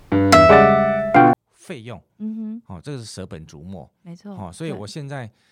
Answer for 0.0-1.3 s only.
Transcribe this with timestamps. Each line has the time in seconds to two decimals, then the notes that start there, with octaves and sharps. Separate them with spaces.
0.12 G2
0.32 E2 E5
0.49 C#3 G3 G#3 F#5 D6 A6
1.14 B2 D3 F4 F5 G5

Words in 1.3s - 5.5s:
费用，嗯哼，哦，这个是舍本逐末。没错。哦，所以我现在